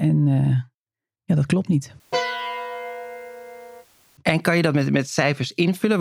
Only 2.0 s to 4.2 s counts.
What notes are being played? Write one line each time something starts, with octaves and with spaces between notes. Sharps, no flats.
A#3 B4